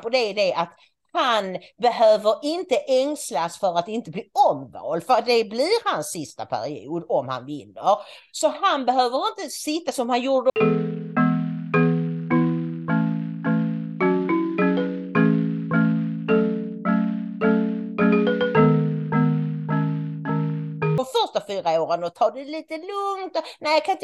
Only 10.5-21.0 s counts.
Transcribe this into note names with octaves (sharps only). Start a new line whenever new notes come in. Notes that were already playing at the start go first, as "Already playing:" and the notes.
A4
E3 G#3 B3 G#4
E3 G#3 B3
E3 B3 G#4
E3 B3 E4
E3 A3 C#4
E3 A3 C#4
F#3 C#4 F#4
E4
F#3 C#4 G#4
B4
E3 A3 C#4 G#4
E3 A3 C#4
F#3 A3 C#4 A4
F#3 A3 C#4
F#3 A3 C#4 A4
F#3 A3 C#4 G#4
G#4
B4
B4
D#3 G#3 B3 A4
D#3 G#3 B3
D#3 G#3 C#4
D#3 G#3 C#4
D#3 G#4